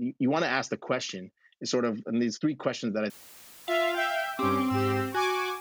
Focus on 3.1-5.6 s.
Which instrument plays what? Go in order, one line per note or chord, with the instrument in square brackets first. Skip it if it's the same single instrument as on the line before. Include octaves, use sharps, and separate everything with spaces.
[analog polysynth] F4 [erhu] E5 [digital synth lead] F5
[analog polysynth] E5 [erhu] G5
[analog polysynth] G2 C#4 G4 [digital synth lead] C4 [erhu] D6
[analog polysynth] G#2 G4 [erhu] E6
[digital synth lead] F#4 [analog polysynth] G#5 D6 [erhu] C#6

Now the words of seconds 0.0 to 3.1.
you, want to ask the question is sort of and these three questions that I